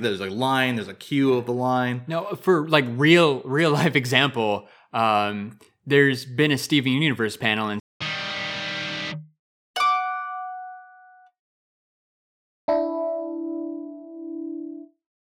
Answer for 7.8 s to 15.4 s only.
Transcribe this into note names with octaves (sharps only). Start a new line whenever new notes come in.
D#3 G3
F#5 D6
D4 E4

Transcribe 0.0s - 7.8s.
There's a line, there's a queue of the line. No, for like real real life example, um, there's been a Steven Universe panel in